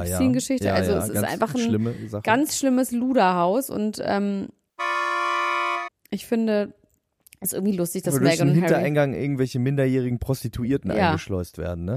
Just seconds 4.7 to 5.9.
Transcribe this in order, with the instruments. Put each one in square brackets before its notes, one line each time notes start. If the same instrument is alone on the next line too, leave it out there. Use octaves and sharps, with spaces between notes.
[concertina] F4 D5 B5 C#6 D#6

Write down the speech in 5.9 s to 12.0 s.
ich finde, es ist irgendwie lustig, dass Meghan und Harry Hintereingang irgendwelche minderjährigen Prostituierten eingeschleust werden, ne?